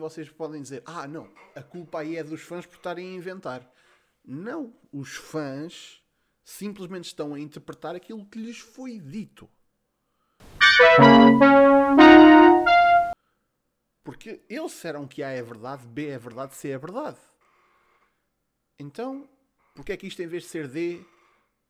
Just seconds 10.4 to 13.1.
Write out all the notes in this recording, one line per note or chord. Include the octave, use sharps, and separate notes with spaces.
D6 F#6 G6 A6 A#6 C#7
B4 E5
C#3 A#3 B5
C#4
D#4 F4 F#5 A#5
F5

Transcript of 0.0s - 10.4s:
vocês podem dizer: ah, não, a culpa aí é dos fãs por estarem a inventar. Não, os fãs simplesmente estão a interpretar aquilo que lhes foi dito.